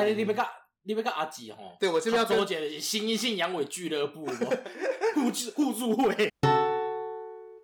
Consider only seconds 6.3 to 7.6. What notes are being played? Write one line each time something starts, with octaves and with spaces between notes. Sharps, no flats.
C#3 F#4 A4 A5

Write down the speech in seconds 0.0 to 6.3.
哎，你别看，你别看阿吉哈。对我这边要多谢的是新阴性阳痿俱乐部互助互助会。